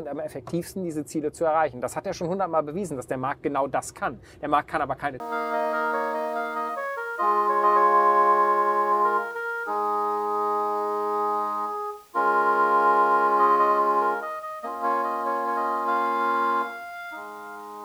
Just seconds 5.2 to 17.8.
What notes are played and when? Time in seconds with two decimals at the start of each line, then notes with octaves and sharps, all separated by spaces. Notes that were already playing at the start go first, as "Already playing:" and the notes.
Already playing: A#3 D#4
5.32 F5
5.53 D#5
5.73 A#4
5.93 C#5
6.14 D#5
6.35 F5
6.56 D#5
6.77 C#5
6.97 A#4
7.18 G#3 F4 D#5
7.49 C#5
7.63 D#5
7.76 C#5
9.04 A#4
9.35 A#4
9.67 G#3 D#4 G#4
12.14 G#3 C#4 F4 A#4
13.39 D#5
13.59 D#5
14.01 A#4
14.22 D#5
14.43 D#5
14.63 A#3 C#4 F4 D#5
14.83 C#5
15.04 D#5
15.26 C#5
15.47 C#5
15.56 D#5
15.87 F5
17.12 G#3 D#4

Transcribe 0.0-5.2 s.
und am effektivsten diese Ziele zu erreichen. Das hat er schon hundertmal bewiesen, dass der Markt genau das kann. Der Markt kann aber keine